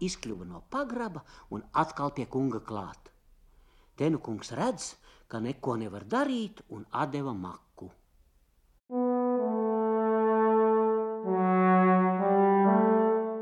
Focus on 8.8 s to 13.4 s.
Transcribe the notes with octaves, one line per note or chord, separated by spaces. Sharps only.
B3
A3
F#3
G3
A3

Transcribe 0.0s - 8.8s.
izkļuva no pagraba un atkal pie kunga klāt. Te nu kungs redz, ka neko nevar darīt un atdeva maku.